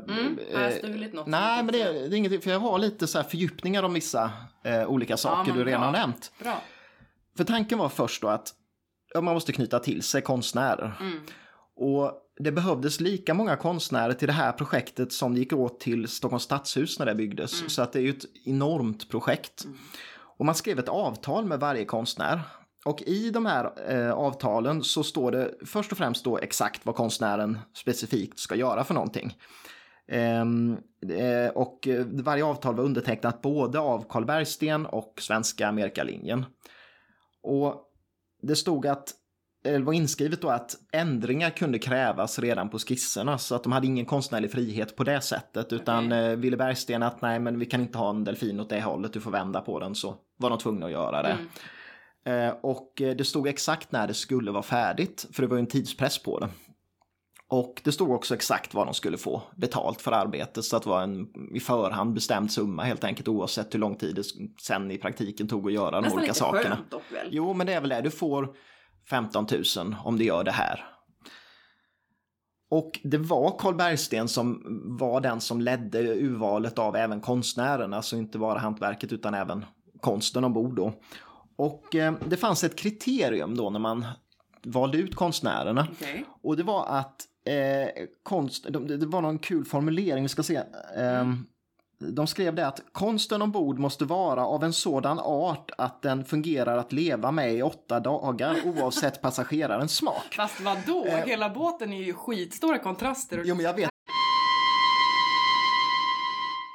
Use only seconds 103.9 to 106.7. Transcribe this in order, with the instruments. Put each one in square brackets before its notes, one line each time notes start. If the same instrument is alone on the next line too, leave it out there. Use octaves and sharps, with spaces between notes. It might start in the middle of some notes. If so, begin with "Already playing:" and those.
[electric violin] B5 C6